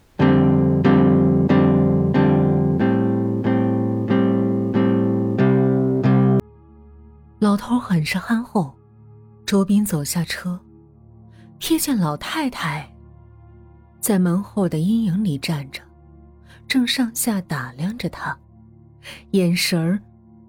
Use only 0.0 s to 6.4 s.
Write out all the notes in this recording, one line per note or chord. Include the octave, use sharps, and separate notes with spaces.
F2 D3 G3 C4
F2 D3 G3 C4
F2 D3 G3 C4
F2 D3 G3 C4
A2 G3 C4
A2 G3 C4
A2 G3 C4
A2 G3 C4
C2 C3 G3
C2 C3 G3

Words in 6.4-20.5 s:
老头很是憨厚。周斌走下车，瞥见老太太在门后的阴影里站着，正上下打量着他，眼神儿